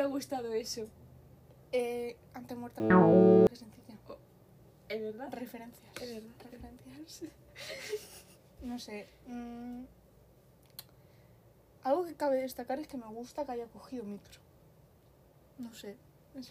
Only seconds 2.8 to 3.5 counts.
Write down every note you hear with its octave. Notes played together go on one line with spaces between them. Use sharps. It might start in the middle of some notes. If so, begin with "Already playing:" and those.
Already playing: A2
F#3
E3
F#3